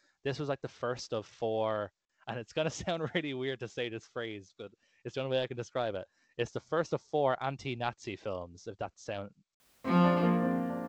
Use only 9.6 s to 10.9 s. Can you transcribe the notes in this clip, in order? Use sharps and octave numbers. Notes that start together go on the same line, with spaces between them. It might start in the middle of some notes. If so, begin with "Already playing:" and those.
F3 C4
D4
A#3
C4
D4